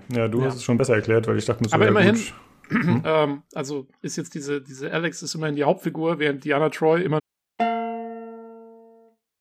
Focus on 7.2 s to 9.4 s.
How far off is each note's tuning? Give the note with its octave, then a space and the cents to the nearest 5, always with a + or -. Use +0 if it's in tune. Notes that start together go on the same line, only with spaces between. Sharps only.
A#3 -45 F5 +0